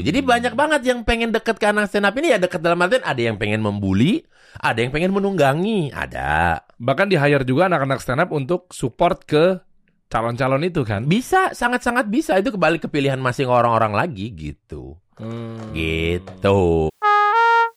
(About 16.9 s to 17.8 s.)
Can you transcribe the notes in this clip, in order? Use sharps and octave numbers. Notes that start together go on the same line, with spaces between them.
G#4
A#4